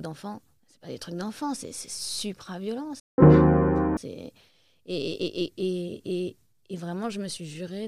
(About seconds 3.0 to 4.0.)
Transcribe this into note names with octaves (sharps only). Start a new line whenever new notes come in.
D#2 D#3 F#3 C4